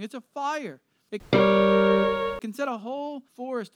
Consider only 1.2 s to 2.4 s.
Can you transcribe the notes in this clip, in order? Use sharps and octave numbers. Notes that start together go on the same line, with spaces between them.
G3 A#4 C#5